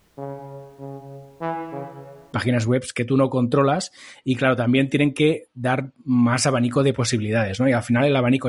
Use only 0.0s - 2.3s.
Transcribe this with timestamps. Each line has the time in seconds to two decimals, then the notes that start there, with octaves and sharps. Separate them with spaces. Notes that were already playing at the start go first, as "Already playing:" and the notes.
0.18 C#3
0.79 C#3
1.41 E3
1.72 C#3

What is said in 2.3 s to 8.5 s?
páginas web que tú no controlas y claro, también tienen que dar más abanico de posibilidades, ¿no? Y al final el abanico